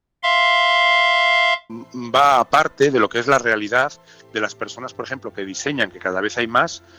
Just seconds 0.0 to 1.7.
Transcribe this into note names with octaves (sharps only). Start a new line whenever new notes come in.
E5 F5 C6